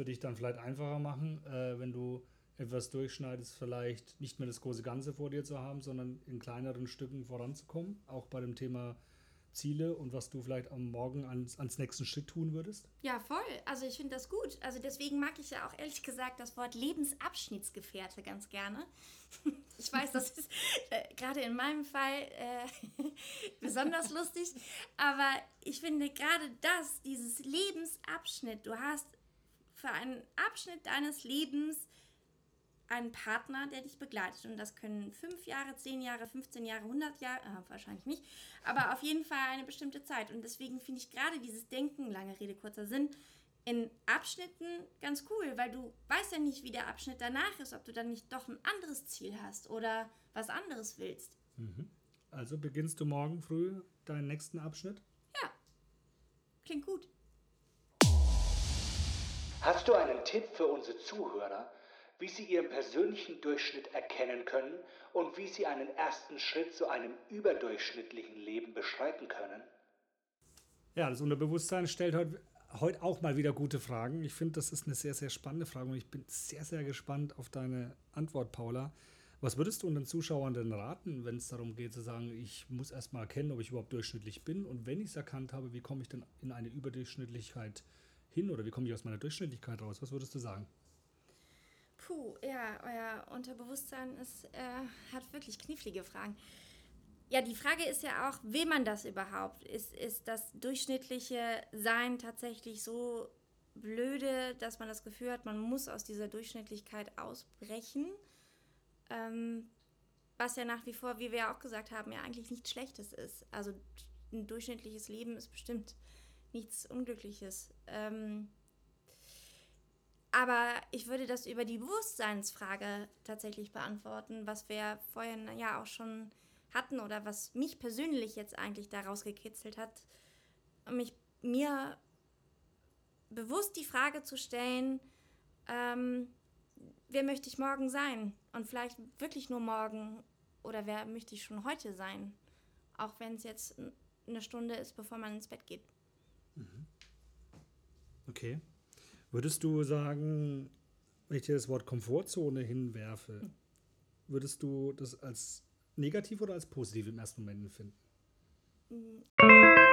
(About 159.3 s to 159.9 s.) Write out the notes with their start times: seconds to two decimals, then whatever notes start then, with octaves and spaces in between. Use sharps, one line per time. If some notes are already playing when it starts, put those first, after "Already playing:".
159.40 A3 C#5
159.49 C5
159.63 E4
159.77 C5